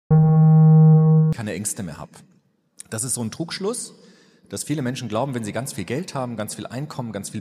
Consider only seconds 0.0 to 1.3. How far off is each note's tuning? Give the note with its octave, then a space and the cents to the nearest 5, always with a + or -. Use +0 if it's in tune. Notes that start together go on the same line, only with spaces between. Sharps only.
D#3 +20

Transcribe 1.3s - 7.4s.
keine Ängste mehr habe. Das ist so ein Trugschluss, dass viele Menschen glauben, wenn sie ganz viel Geld haben, ganz viel Einkommen, ganz viel